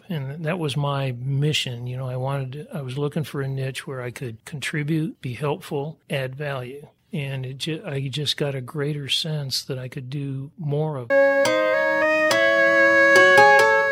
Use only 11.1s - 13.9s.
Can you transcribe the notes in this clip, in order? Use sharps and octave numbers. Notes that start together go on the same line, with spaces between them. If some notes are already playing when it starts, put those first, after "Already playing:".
Already playing: C#4 C#5
D#4 C5
C#5
D#5
E4 C#5
F#4
G#4
A4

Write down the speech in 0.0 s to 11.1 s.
And that was my mission. You know, I wanted to, I was looking for a niche where I could contribute, be helpful, add value. And it ju- I just got a greater sense that I could do more of